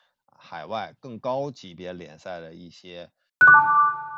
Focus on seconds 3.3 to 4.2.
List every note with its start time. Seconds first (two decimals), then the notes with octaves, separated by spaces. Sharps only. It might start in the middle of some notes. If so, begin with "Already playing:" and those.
3.41 F#6
3.47 D6
3.54 A5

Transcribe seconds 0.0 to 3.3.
海外更高级别联赛的一些